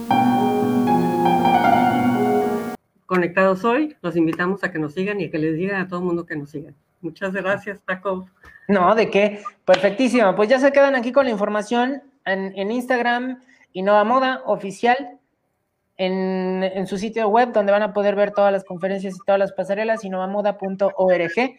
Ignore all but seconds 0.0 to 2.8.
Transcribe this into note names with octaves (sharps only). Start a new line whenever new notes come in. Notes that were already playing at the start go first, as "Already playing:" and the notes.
Already playing: A#3
B2 G5
G#3
B2
F3 G#5
F3
G5
A#3
G5
F#5
B2 F5
F#5
B2
G#3
A#3